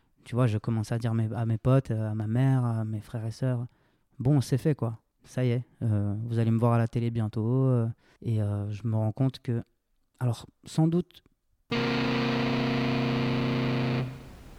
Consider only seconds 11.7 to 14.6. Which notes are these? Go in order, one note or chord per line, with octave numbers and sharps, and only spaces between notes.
C3 A#3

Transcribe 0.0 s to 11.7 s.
tu vois, je commençais à dire à mes potes, à ma mère, à mes frères et sœurs, bon, c'est fait quoi, ça y est, euh, vous allez me voir à la télé bientôt. euh, et euh, je me rends compte que, alors sans doute,